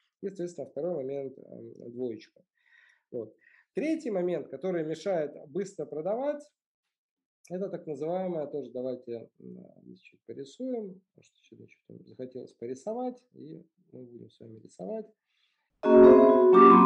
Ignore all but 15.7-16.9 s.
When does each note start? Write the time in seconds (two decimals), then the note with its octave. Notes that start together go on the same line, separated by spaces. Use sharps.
15.83 A#3 C#4 F#4 G#4 D#5
16.03 B3 C4 G#4 C5 E5
16.29 F#4
16.52 F#3 A#3 C#4 F4 G4 D6
16.69 A#3 C4 B5 C6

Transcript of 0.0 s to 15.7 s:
И, соответственно, второй момент эм, двоечку. Вот. Третий момент, который мешает быстро продавать, это так называемое, тоже давайте чуть порисуем, потому что что-то захотелось порисовать, и мы будем с вами рисовать.